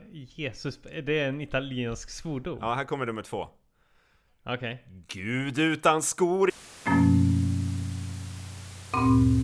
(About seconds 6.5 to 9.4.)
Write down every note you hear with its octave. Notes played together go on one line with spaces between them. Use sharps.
F#2 B2 F3 A3 A#3 C#4
D2 G2 A#2 C4 B5 C6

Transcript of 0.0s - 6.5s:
Jesus, det är en italiensk svordom? Ja, här kommer nummer två. Okej. Gud utan skor